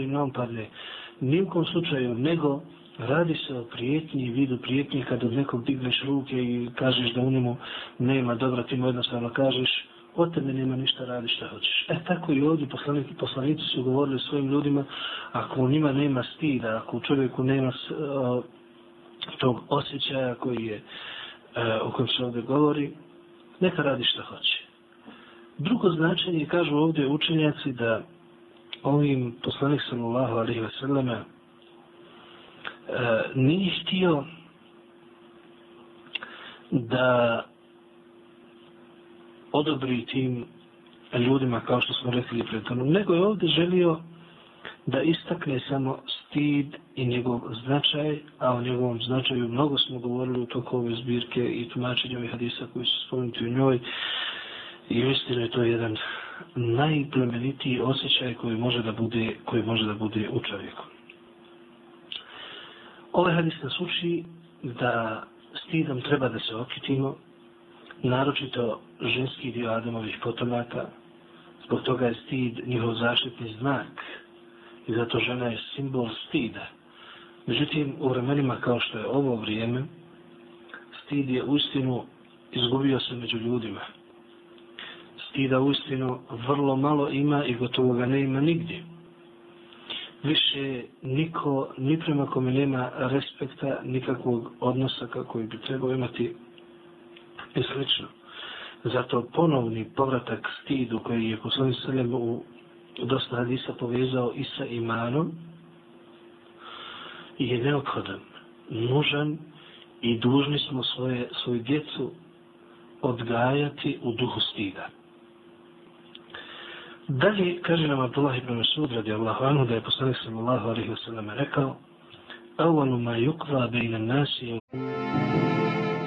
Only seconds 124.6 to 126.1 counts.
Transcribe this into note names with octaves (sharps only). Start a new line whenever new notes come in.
C3 G#3 C4 F4 A4
C3
B2 D3
C3 E3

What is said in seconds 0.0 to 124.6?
im nam padne. Nijekom slučaju, nego Radi se o prijetnji, vidu prijetnji kad od nekog digneš ruke i kažeš da u njemu nema dobra, ti mu jednostavno kažeš od tebe nema ništa, radi šta hoćeš. E tako i ovdje poslanici, poslanici su govorili svojim ljudima, ako u njima nema stida, ako u čovjeku nema uh, tog osjećaja koji je, uh, o kojem se ovdje govori, neka radi šta hoće. Drugo značenje, kažu ovdje učenjaci, da ovim poslanik sallallahu alaihi ve selleme eh, nije htio da odobri tim ljudima kao što smo rekli pred nego je ovdje želio da istakne samo stid i njegov značaj, a o njegovom značaju mnogo smo govorili u toku ove zbirke i tumačenja ovih hadisa koji su spomenuti u njoj. I uistinu je to jedan najplemenitiji osjećaj koji može da bude, koji može da bude u čovjeku. Ovaj hadis nas uči da stidom treba da se okitimo, naročito ženski dio Adamovih potomaka, zbog toga je stid njihov zaštitni znak i zato žena je simbol stida. Međutim, u vremenima kao što je ovo vrijeme, stid je uistinu izgubio se među ljudima i da uistinu vrlo malo ima i gotovo ga ne ima nigdje više niko, ni prema kome nema respekta, nikakvog odnosa kako bi trebao imati i slično. Zato ponovni povratak stidu koji je poslani Selem u dosta hadisa povezao i sa imanom je neophodan, nužan i dužni smo svoje, svoju djecu odgajati u duhu stida. Dalje kaže nam Abdullah ibn Masud radijallahu anhu da je poslanik sallallahu alaihi wa sallam rekao Awalu ma yukva bejna nasi u